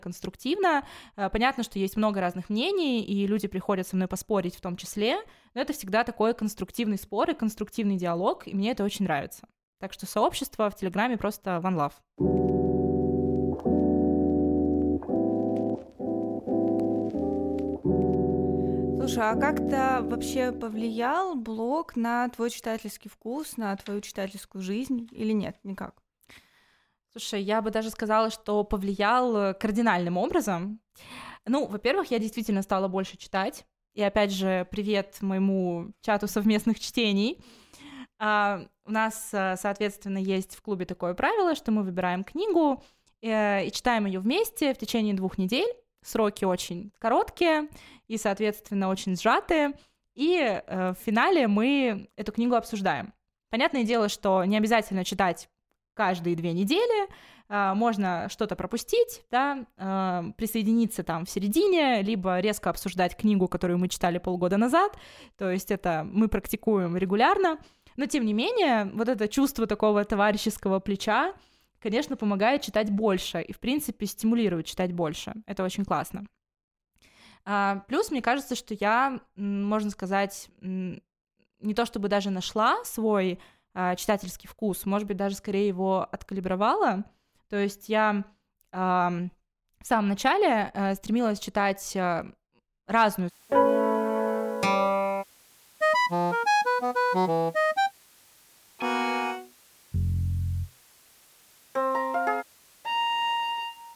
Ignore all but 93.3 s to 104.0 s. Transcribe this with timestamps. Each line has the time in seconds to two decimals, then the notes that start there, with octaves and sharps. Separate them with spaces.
93.52 A3 C#4 B4
94.63 G3
95.81 D#5
95.94 B5
96.11 F3
96.32 A#4
96.46 G#5
96.66 B4
96.82 B3
96.95 B4
97.14 F#3
97.28 E3
97.55 D#5
97.77 G5
98.82 A#3 B3 F#4 G#5
99.94 F1
101.75 C4
101.95 A#5
102.14 F5
102.27 G#4
102.86 A#5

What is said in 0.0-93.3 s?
конструктивно. Э, понятно, что есть много разных мнений, и люди приходят со мной поспорить в том числе, но это всегда такой конструктивный спор и конструктивный диалог, и мне это очень нравится. Так что сообщество в Телеграме просто one love. Слушай, а как-то вообще повлиял блог на твой читательский вкус, на твою читательскую жизнь или нет? Никак? Слушай, я бы даже сказала, что повлиял кардинальным образом. Ну, во-первых, я действительно стала больше читать. И опять же, привет моему чату совместных чтений. А, у нас, соответственно, есть в клубе такое правило, что мы выбираем книгу э, и читаем ее вместе в течение двух недель сроки очень короткие и, соответственно, очень сжатые. И э, в финале мы эту книгу обсуждаем. Понятное дело, что не обязательно читать каждые две недели, э, можно что-то пропустить, да, э, присоединиться там в середине, либо резко обсуждать книгу, которую мы читали полгода назад. То есть это мы практикуем регулярно. Но тем не менее, вот это чувство такого товарищеского плеча, конечно, помогает читать больше и, в принципе, стимулирует читать больше. Это очень классно. А, плюс, мне кажется, что я, можно сказать, не то чтобы даже нашла свой а, читательский вкус, может быть, даже скорее его откалибровала. То есть я а, в самом начале стремилась читать разную